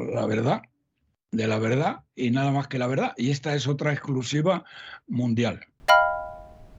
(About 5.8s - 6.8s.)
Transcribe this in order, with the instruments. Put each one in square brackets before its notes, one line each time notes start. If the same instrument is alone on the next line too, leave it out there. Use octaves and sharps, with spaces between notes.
[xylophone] D#5 F5 G5 B5 F6